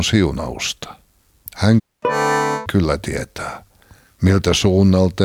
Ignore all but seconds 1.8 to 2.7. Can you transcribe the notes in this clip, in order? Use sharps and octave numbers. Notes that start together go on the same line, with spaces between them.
D3 A3 C4 B4 D5 B5